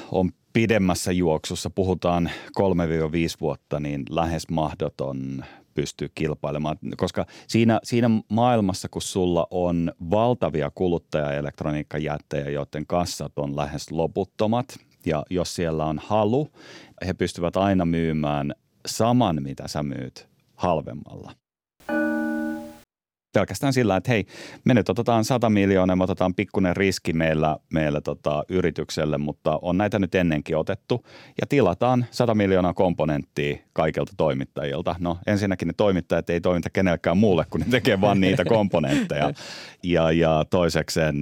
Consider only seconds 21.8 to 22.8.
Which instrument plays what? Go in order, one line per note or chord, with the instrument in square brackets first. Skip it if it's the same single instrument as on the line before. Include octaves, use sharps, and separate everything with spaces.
[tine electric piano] A#3 D#4 D5 G#5 F#6